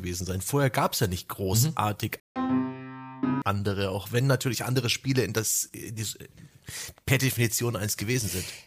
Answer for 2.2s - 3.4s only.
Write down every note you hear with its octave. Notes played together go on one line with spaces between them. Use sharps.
C4
C3
C#3